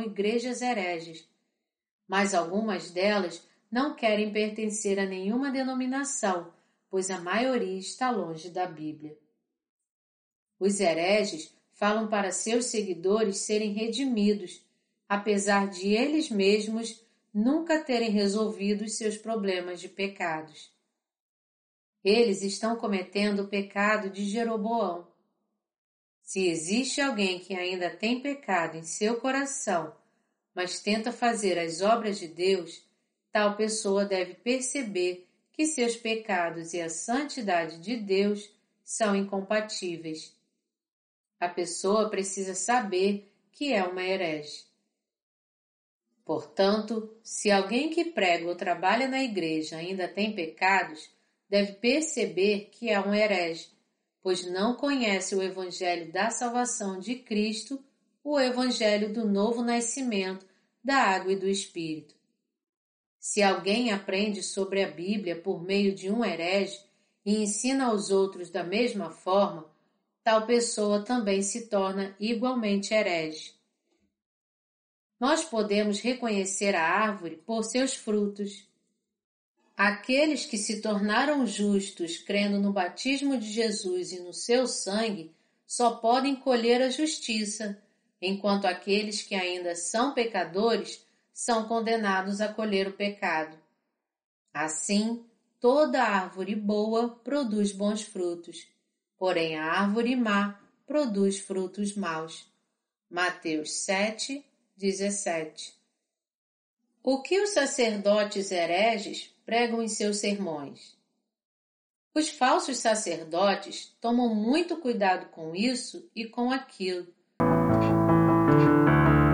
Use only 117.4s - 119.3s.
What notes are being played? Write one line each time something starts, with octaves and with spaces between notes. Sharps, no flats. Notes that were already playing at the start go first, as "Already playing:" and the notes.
Already playing: A1 E3 A3 B3
E3
A2
E3
E3
E3
D3
D3
D2
D2